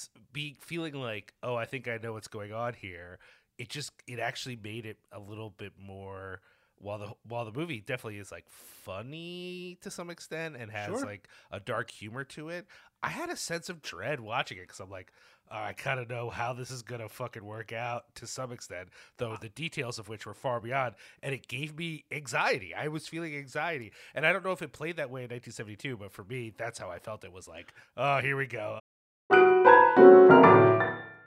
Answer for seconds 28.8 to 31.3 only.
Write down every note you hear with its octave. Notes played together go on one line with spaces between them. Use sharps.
G3 F#4 D#6 F#6 D7
B4 C5 A5 A#5 G#6
F#3 G3 A3 C4 C#4 F#4
F#1 F2 A#4 F6
F1 A2 F#3 D6 A6 D7
A6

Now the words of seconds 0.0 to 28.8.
be feeling like oh, I think I know what's going on here. It just it actually made it a little bit more while the while the movie definitely is like funny to some extent and has sure. like a dark humor to it, I had a sense of dread watching it because I'm like, oh, I kind of know how this is gonna fucking work out to some extent, though the details of which were far beyond, and it gave me anxiety. I was feeling anxiety, and I don't know if it played that way in 1972, but for me, that's how I felt. It was like, oh, here we go.